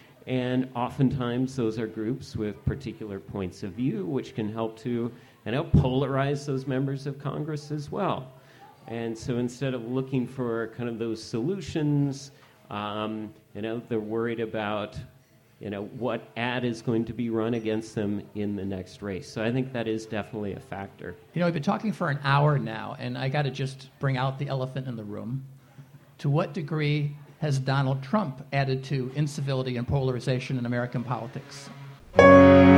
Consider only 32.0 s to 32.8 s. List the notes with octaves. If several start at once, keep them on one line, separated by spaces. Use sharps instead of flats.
F#2 C#3 F#3 C#4 C#5